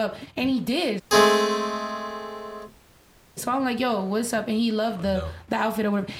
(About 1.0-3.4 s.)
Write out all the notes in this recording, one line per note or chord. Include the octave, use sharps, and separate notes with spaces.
G#3 A3 C4 G#4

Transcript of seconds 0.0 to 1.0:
up. And he did.